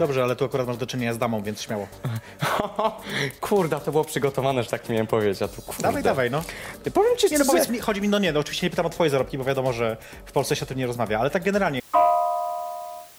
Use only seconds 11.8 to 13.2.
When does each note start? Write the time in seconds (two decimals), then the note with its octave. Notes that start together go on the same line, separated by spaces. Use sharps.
11.94 D#5 F5 B5 C6 D#6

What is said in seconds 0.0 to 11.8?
Dobrze, ale tu akurat masz do czynienia z damą, więc śmiało. Kurde, to było przygotowane, że tak miałem powiedzieć, a tu kurde. Dawaj, dawaj, no. Powiem ci Nie no, powiedz mi, chodzi mi, no nie, no oczywiście nie pytam o twoje zarobki, bo wiadomo, że w Polsce się o tym nie rozmawia, ale tak generalnie,